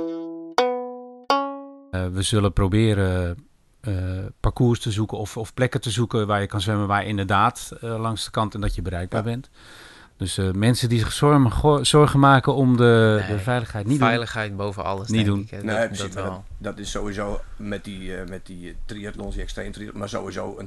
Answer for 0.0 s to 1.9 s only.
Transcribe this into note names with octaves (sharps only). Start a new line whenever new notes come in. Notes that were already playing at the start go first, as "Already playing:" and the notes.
Already playing: E3
B3
C#4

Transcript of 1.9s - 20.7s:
we zullen proberen parcours te zoeken of, of plekken te zoeken waar je kan zwemmen, waar inderdaad langs de kant en dat je bereikbaar Ja. bent. Dus eh, mensen die zich zorgen, zorgen maken om de, Nee, de veiligheid niet doen. Veiligheid boven alles, Niet denk doen. ik. hè. Nee, Dat, precies, dat wel. Dat, is sowieso met die, eh, met die triathlons, die extreem triathlon, maar sowieso een